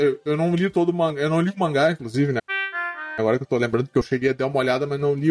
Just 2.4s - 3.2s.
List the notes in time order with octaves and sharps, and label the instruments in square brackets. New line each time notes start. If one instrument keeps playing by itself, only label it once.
[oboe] G4
F4
D#4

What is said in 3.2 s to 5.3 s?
Agora que eu tô lembrando que eu cheguei a dar uma olhada, mas não li